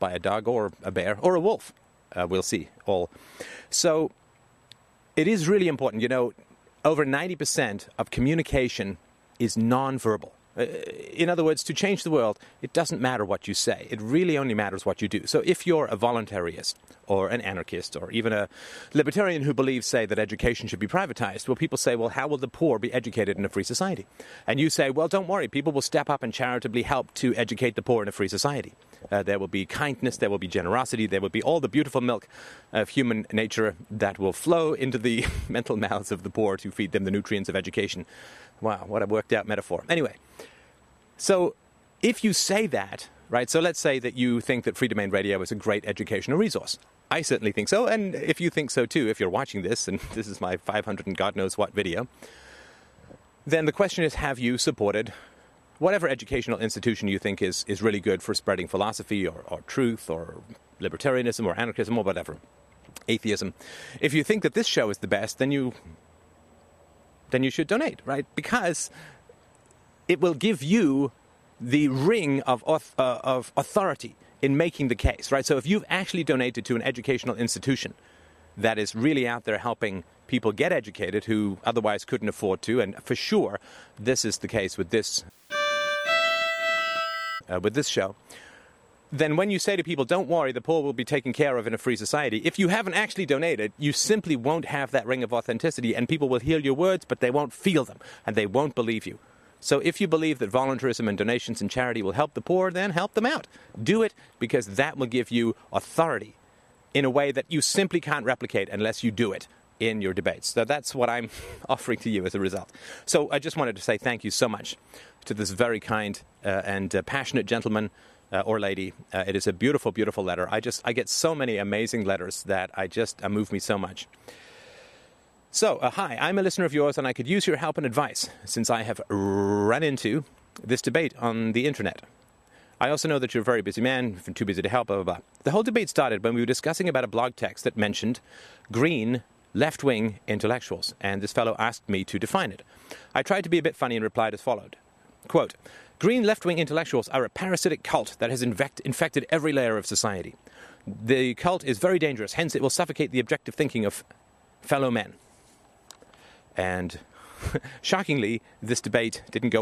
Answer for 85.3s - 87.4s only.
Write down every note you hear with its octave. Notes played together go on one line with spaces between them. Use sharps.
D5 G6
G6
G6
E5 B6
G7
B6
E5 B6
E6
E6
B6